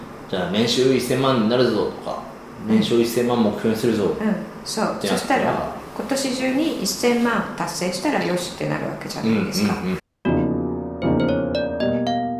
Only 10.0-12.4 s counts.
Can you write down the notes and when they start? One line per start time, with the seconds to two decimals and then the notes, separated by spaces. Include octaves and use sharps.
10.25 E2 C#3 F3 A#3 D#4 F#4
11.02 E2 C#3 F3 A#3 D#4 C5
11.20 C5
11.29 C#5
11.55 D5
11.80 B2 G3 A#3 D#5
12.07 F5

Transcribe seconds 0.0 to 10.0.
じゃあ年収1000万になるぞとか 年収1000万目標にするぞ、うん、そうそしたたら今年中に1000万達成したらよしってなるわけじゃないですか、